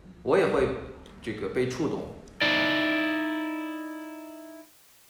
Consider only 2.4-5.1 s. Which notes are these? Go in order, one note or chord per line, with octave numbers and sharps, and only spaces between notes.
D#4 E4 D5